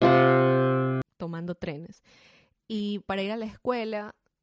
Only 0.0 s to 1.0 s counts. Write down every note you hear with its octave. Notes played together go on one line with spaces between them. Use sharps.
C3 F4 C5 F#5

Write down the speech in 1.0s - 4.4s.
tomando trenes. Y para ir a la escuela,